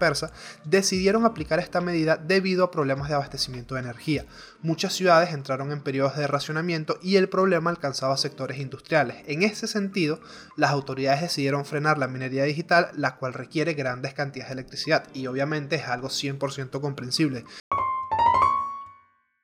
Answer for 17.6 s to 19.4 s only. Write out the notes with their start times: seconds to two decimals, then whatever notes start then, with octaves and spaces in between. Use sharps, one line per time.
17.72 C#6
17.78 C6
18.12 A5
18.19 A#5
18.26 B5
18.34 C6
18.42 C#6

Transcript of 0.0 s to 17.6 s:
persa decidieron aplicar esta medida debido a problemas de abastecimiento de energía. Muchas ciudades entraron en periodos de racionamiento y el problema alcanzaba sectores industriales. En ese sentido, las autoridades decidieron frenar la minería digital, la cual requiere grandes cantidades de electricidad y obviamente es algo 100% comprensible.